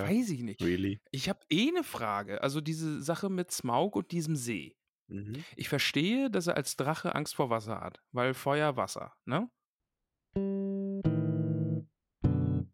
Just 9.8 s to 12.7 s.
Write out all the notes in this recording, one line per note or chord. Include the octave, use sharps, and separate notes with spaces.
G3
A2 D#3 E3
F#2 B2 D3